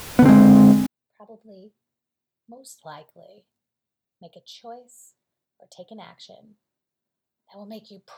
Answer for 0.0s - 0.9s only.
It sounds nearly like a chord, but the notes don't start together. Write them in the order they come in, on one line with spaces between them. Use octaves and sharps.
B3 D3 C4 G#3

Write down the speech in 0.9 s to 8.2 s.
probably, most likely, make a choice or take an action that will make you